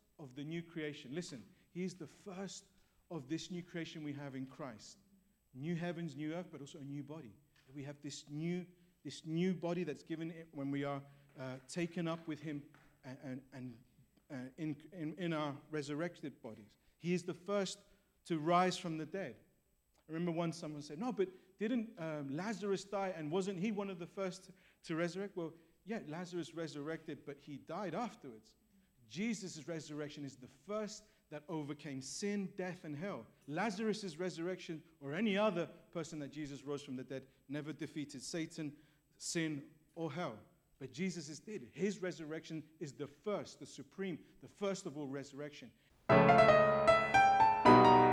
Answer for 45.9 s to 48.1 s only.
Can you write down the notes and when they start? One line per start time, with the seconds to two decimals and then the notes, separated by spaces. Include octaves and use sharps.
46.09 C#2 C#3 F3 A3 C#4 E5
46.29 F5
46.38 E5
46.48 D#5
46.88 E5
47.14 G5
47.40 A5
47.65 B1 B2 G3 B3 D#4 B5
47.85 A#5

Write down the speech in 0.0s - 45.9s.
of the new creation. Listen, he is the first of this new creation we have in Christ. New heavens, new earth, but also a new body. We have this new, this new body that's given when we are uh, taken up with him and, and, and uh, in, in, in our resurrected bodies. He is the first to rise from the dead. I remember once someone said, No, but didn't um, Lazarus die and wasn't he one of the first to resurrect? Well, yeah, Lazarus resurrected, but he died afterwards. Jesus' resurrection is the first that overcame sin, death, and hell. Lazarus' resurrection, or any other person that Jesus rose from the dead, never defeated Satan, sin, or hell. But Jesus did. His resurrection is the first, the supreme, the first of all resurrection.